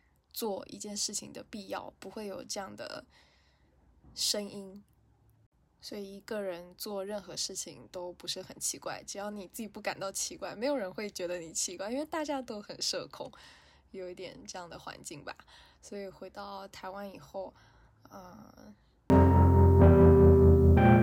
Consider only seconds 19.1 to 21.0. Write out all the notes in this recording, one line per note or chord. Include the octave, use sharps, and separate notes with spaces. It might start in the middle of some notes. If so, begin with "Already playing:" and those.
Already playing: F2 C3 G3 A#5
E2 C3 G3
A#2 F3 G#3 G5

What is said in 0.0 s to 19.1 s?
做一件事情的必要，不会有这样的。声音，所以一个人做任何事情都不是很奇怪，只要你自己不感到奇怪，没有人会觉得你奇怪，因为大家都很社恐，有一点这样的环境吧。所以回到台湾以后，呃，